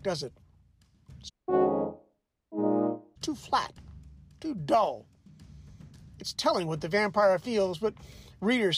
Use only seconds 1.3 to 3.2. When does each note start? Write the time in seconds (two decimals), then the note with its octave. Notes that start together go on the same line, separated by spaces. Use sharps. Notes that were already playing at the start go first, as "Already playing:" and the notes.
1.47 F2 D#3 G#3 C#4 F#4
2.52 A#2 G#3 D#4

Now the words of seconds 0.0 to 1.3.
does it? It's